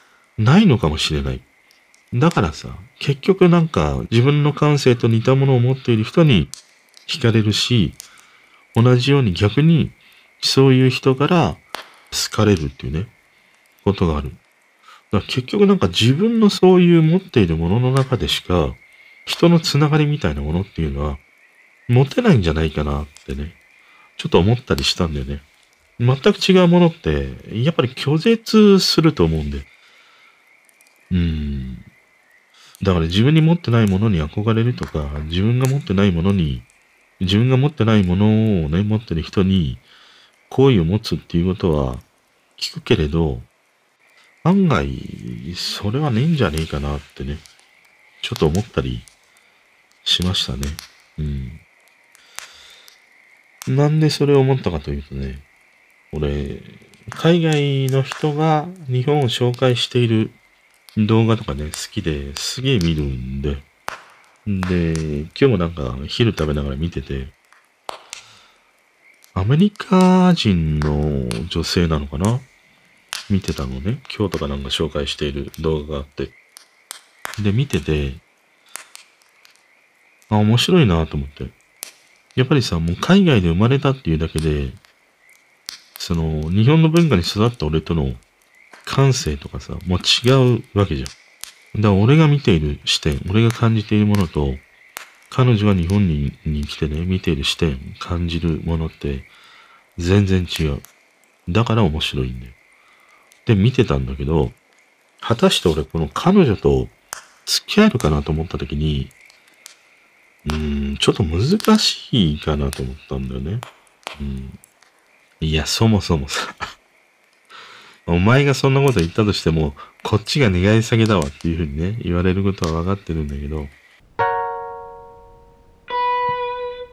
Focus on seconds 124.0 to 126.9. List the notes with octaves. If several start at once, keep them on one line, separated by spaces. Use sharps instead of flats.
A#4 C#5 F#5
B4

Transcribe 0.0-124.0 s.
ないのかもしれない。だからさ、結局なんか自分の感性と似たものを持っている人に惹かれるし、同じように逆にそういう人から好かれるっていうね、ことがある。だから結局なんか自分のそういう持っているものの中でしか、人のつながりみたいなものっていうのは持てないんじゃないかなってね、ちょっと思ったりしたんだよね。全く違うものって、やっぱり拒絶すると思うんで。うん。だから自分に持ってないものに憧れるとか、自分が持ってないものに、自分が持ってないものをね、持ってる人に好意を持つっていうことは聞くけれど、案外、それはねえんじゃねえかなってね、ちょっと思ったりしましたね。うん。なんでそれを思ったかというとね、俺、海外の人が日本を紹介している動画とかね、好きですげえ見るんで、で、今日もなんか昼食べながら見てて、アメリカ人の女性なのかな見てたのね。今日とかなんか紹介している動画があって。で、見てて、あ、面白いなと思って。やっぱりさ、もう海外で生まれたっていうだけで、その、日本の文化に育った俺との感性とかさ、もう違うわけじゃん。だから俺が見ている視点、俺が感じているものと、彼女が日本にに来てね、見ている視点、感じるものって、全然違う。だから面白いんだよ。で、見てたんだけど、果たして俺この彼女と付き合えるかなと思った時に、うん、ちょっと難しいかなと思ったんだよね。うん。いや、そもそもさお前がそんなこと言ったとしても、こっちが願い下げだわっていうふうにね、言われることは分かってるんだけど、